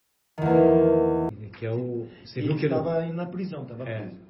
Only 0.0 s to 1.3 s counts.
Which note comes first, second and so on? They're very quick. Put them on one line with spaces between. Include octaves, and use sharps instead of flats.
D#3 E2 A#3 E3